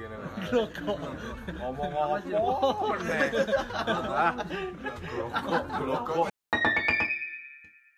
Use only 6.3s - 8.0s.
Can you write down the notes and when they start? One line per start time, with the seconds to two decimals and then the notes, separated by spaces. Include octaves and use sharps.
6.53 A#6
6.65 A6
6.77 C#7
6.88 D7
7.00 D#7